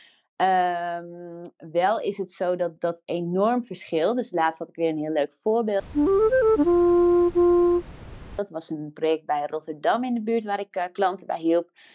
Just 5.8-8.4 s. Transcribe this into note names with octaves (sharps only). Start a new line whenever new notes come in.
D4
G4
A4
C5
A4
D4
F4
F4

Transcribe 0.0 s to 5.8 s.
Um, wel is het zo dat dat enorm verschilt. Dus laatst had ik weer een heel leuk voorbeeld.